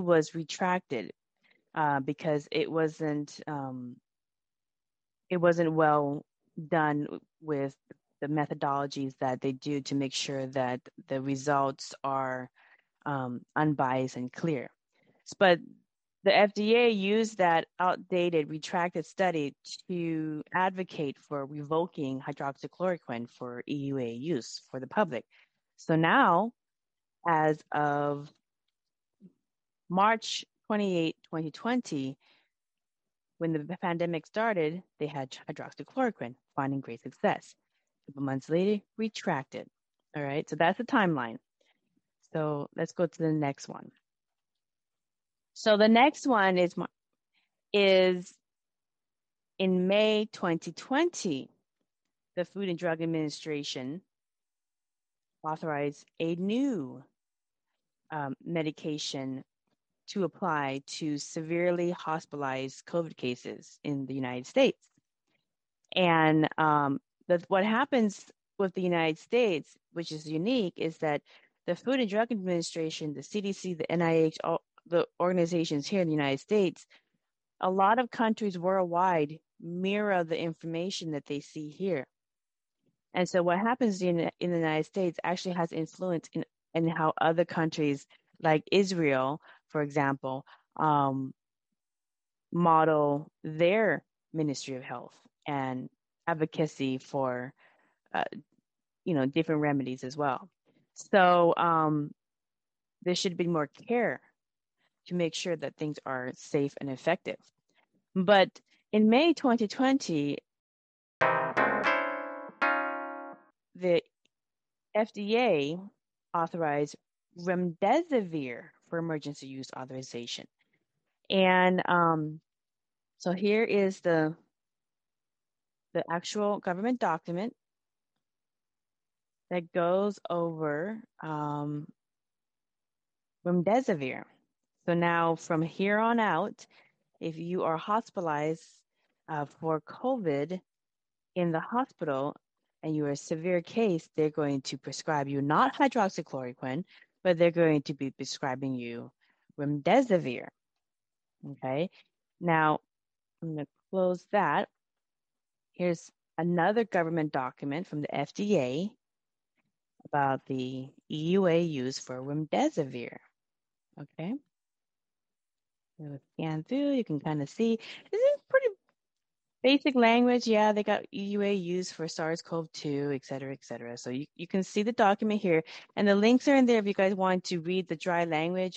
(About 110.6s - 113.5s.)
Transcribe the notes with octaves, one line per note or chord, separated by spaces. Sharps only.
C3 D#3 E3 C4 D#4 E4
C#2 G#3 A3 C4 F#4
C#4 D4 E4 C5 C#5
C#4 D#4 F4